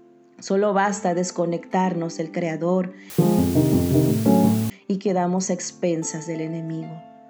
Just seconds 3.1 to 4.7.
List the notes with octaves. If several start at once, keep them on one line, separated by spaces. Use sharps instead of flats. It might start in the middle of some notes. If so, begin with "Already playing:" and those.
F3 G#3
F2
C3 D#3
F2
C3 D#3
A2
F#3 A3 C#4
A2